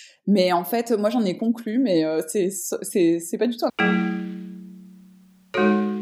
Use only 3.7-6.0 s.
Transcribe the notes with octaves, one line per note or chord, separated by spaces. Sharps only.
F#3 A3 E4 G#4
G#3 D#4 F#4 A4 C#5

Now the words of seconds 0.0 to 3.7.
mais en fait moi j'en ai conclu, mais c'est c'est c'est pas du tout un